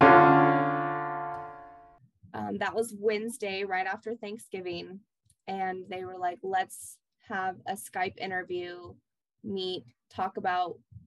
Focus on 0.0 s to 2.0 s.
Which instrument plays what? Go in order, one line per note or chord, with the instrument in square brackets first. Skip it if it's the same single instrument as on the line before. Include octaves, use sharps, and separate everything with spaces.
[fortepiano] D3 C#4 F4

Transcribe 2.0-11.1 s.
um, that was Wednesday, right after Thanksgiving. And they were like, let's have a Skype interview, meet, talk about